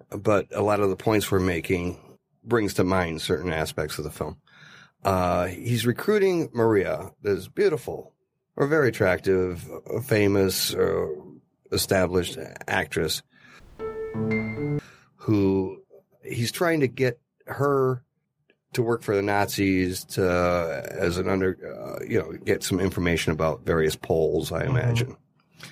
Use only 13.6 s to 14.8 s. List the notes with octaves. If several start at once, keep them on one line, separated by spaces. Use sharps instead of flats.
A4
A2
C7
D3